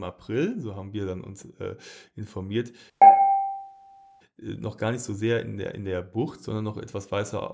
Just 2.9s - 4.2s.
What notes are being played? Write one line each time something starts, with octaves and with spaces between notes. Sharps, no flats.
G5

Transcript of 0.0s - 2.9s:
April, so haben wir dann uns äh, informiert,